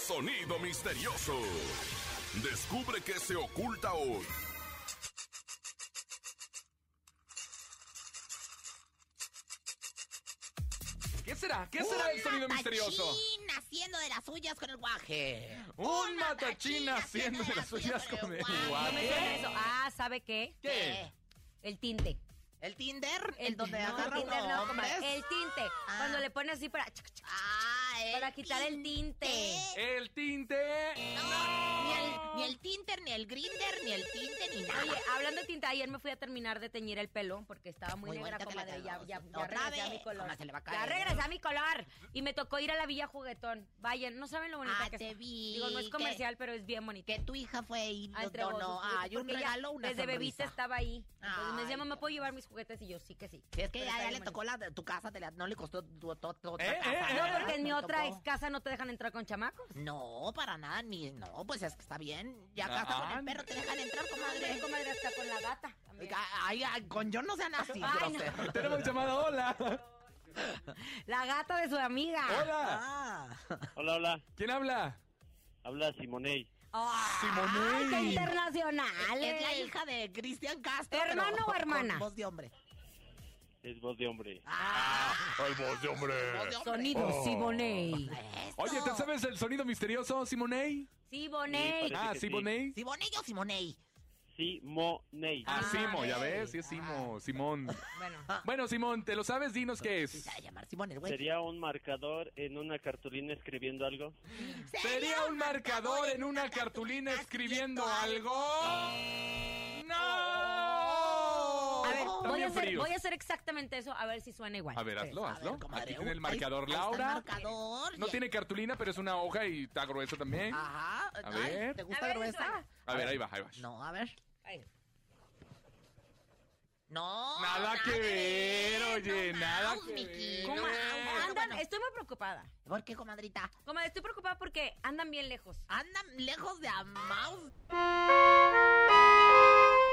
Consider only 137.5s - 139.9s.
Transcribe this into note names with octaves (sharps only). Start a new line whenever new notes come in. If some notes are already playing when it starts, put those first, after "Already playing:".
F4
C#5
A#4
G#4 B5
C5